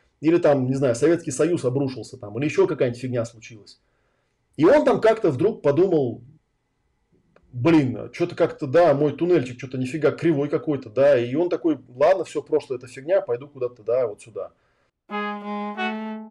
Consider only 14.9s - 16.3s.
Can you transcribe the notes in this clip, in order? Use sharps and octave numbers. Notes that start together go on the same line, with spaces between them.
G#3 G#4
G#3
A3 F#4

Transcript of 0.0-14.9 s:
или там, не знаю, Советский Союз обрушился там, или еще какая-нибудь фигня случилась. И он там как-то вдруг подумал, блин, что-то как-то, да, мой туннельчик что-то нифига кривой какой-то, да, и он такой, ладно, все, прошлое это фигня, пойду куда-то, да, вот сюда.